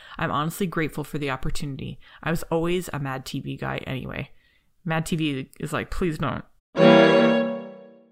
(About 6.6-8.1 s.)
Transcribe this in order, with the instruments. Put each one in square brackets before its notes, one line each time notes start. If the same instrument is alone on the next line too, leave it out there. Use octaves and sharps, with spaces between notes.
[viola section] E3 G3 A#3 C#5